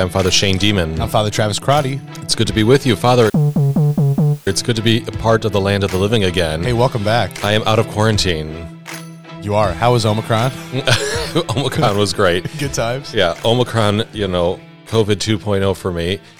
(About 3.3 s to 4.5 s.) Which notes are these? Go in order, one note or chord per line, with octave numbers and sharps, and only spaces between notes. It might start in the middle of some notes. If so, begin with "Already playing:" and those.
D3
C#3
D3
C#3
D3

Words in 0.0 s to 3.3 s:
I'm Father Shane Deman. I'm Father Travis Crotty. It's good to be with you, Father.